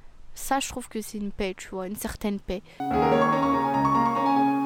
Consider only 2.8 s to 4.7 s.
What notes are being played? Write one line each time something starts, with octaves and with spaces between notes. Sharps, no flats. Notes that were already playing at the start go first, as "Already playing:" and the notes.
Already playing: C#3 F#5
D#2 G#4
A#4
A#3 C#5
C#6
C#4 A#5
C#6
C#3 A#5
G#5
C#2 A#5
C#6
A#3 A#5
C#6
C#4 A#5
G#5
C#3 G#5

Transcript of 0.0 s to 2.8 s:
ça, je trouve que c'est une paix, tu vois, une certaine paix.